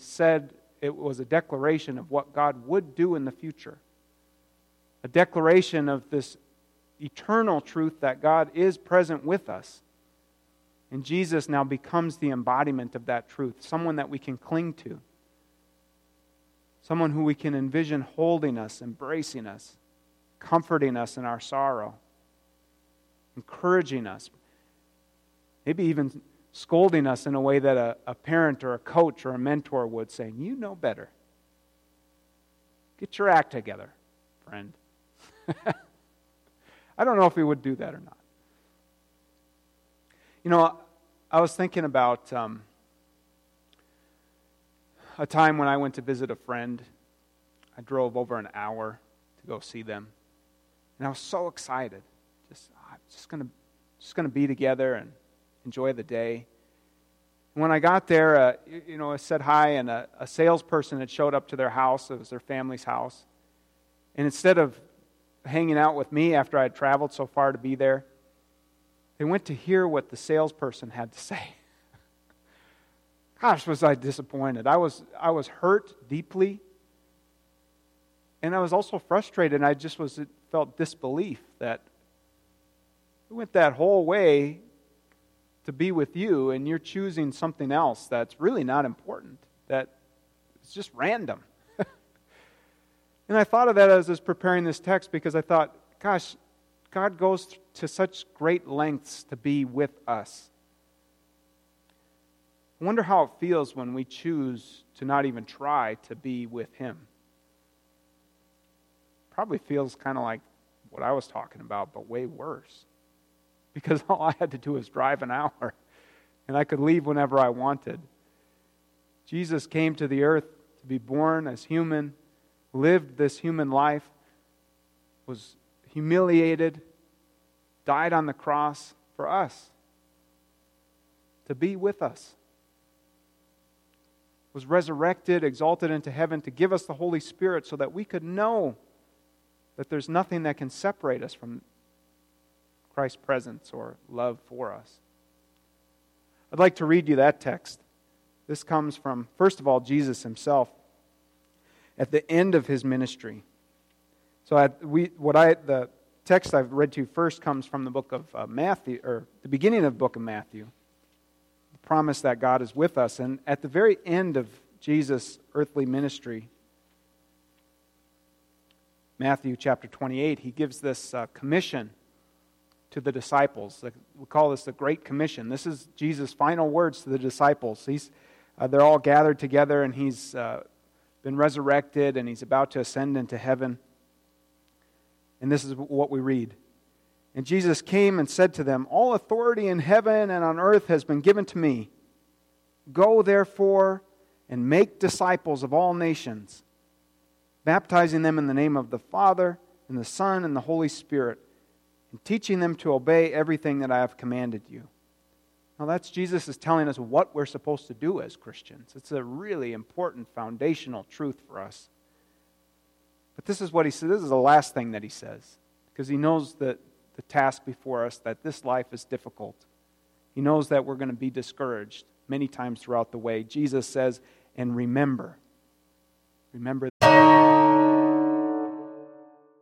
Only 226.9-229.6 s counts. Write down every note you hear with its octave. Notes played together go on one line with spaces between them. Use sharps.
D3 D#4 C#5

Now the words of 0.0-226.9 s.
said it was a declaration of what God would do in the future, a declaration of this eternal truth that God is present with us. And Jesus now becomes the embodiment of that truth, someone that we can cling to, someone who we can envision holding us, embracing us comforting us in our sorrow, encouraging us, maybe even scolding us in a way that a, a parent or a coach or a mentor would, saying, You know better. Get your act together, friend. I don't know if he would do that or not. You know, I was thinking about um, a time when I went to visit a friend. I drove over an hour to go see them. And I was so excited. Just, I'm just to just to be together and enjoy the day. When I got there, uh, you, know, I said hi, and a, a salesperson had showed up to their house. It was their family's house. And instead of hanging out with me after I had traveled so far to be there, they went to hear what the salesperson had to say. Gosh, was I disappointed. I was, I was hurt deeply. And I was also frustrated. And I just was felt disbelief that we went that whole way to be with you and you're choosing something else that's really not important, that it's just random. and I thought of that as I was preparing this text because I thought, gosh, God goes to such great lengths to be with us. I wonder how it feels when we choose to not even try to be with Him probably feels kind of like what I was talking about, but way worse. Because all I had to do was drive an hour, and I could leave whenever I wanted. Jesus came to the earth to be born as human, lived this human life, was humiliated, died on the cross for us, to be with us, was resurrected, exalted into heaven to give us the Holy Spirit so that we could know that there's nothing that can separate us from Christ's presence or love for us. I'd like to read you that text. This comes from, first of all, Jesus himself at the end of his ministry. So, I, we, what I, the text I've read to you first comes from the book of uh, Matthew, or the beginning of the book of Matthew. The promise that God is with us. And at the very end of Jesus' earthly ministry, Matthew chapter 28, he gives this uh, commission to the disciples. We call this the Great Commission. This is Jesus' final words to the disciples. He's, uh, they're all gathered together, and he's uh, been resurrected, and he's about to ascend into heaven. And this is what we read. And Jesus came and said to them, All authority in heaven and on earth has been given to me. Go, therefore, and make disciples of all nations, baptizing them in the name of the Father, and the Son, and the Holy Spirit and teaching them to obey everything that I have commanded you. Now, that's Jesus is telling us what we're supposed to do as Christians. It's a really important foundational truth for us. But this is what he says. This is the last thing that he says, because he knows that the task before us, that this life is difficult. He knows that we're going to be discouraged many times throughout the way. Jesus says, and remember, remember